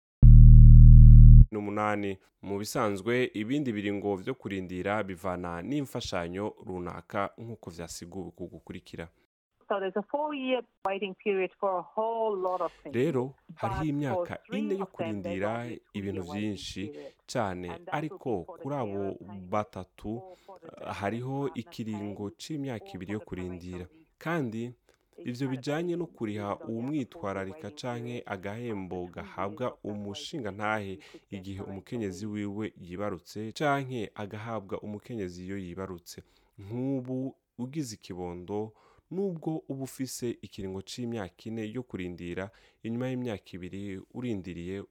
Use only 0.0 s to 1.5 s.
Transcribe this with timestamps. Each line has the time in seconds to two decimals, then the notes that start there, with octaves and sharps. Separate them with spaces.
0.23 D#1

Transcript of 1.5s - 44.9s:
n'umunani. Mu bisanzwe ibindi biringo vyo kurindira bivana n'imfashanyo runaka nk'uko vyasiguwe ku gukurikira. Rero hariho imyaka ine yo kurindira ibintu vyinshi cane. Ariko kuri abo batatu hariho ikiringo c'imyaka ibiri yo kurindira. kandi ivyo bijanye no kuriha uwumwitwararika canke agahembo gahabwa umushinga ntahe igihe umukenyezi wiwe yibarutse canke agahabwa umukenyezi iyo yibarutse. Nk'ubu ugize ikibondo nubwo uba ufise ikiringo c'imyaka ine yo kurindira inyuma y'imyaka ibiri urindiriye